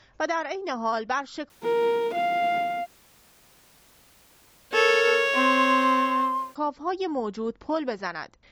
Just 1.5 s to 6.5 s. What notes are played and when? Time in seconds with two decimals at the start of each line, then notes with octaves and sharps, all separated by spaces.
1.63 A#4
2.15 F5
4.73 A4 A#4 C#5
5.35 C4 C6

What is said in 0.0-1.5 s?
و در عین حال بر